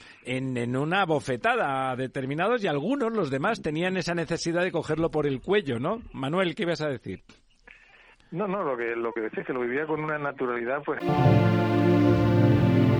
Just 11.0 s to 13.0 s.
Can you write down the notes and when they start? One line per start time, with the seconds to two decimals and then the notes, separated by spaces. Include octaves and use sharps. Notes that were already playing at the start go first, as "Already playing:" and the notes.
Already playing: F3 D4 F4
11.08 D3
11.18 C3
11.26 A2
12.18 A2 C3 F3 D4
12.55 A2